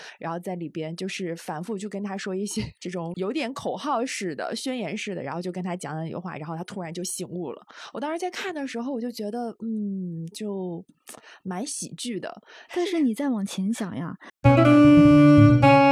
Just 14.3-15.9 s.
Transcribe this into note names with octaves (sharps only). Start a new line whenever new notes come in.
B2 C#4
E4
D4
C#3
E3
C#3
D3
A2
B2
C#3 C#4